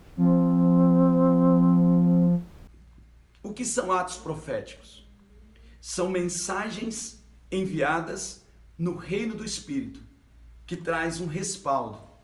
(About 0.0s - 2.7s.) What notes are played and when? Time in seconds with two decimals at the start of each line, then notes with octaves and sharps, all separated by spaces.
0.17 F3 C4